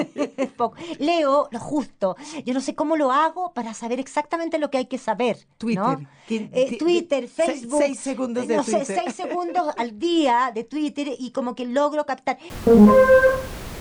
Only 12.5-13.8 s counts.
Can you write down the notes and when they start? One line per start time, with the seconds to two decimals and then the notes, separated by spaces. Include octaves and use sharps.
12.67 A#3
12.77 G#3
12.87 C5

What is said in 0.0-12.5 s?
poco. Leo lo justo. Yo no sé cómo lo hago para saber exactamente lo que hay que saber. Twitter. Eh, Twitter, Facebook. Seis, segundos de no Twitter. Sé, seis segundos al día de Twitter y como que logro captar.